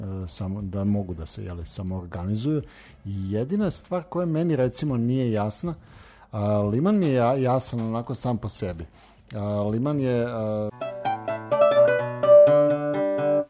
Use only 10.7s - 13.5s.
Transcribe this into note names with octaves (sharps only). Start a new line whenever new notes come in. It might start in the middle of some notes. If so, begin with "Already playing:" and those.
Already playing: B2
G3 E5
A2 G5
A2 E5
A3 D5
E5
D5
B2
B4
B2
G3 D5
D3
D3
G3
D3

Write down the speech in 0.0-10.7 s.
samo da mogu da se jeli, samo organizuju i jedina stvar koja meni recimo nije jasna a, Liman mi je ja- jasan onako sam po sebi Liman je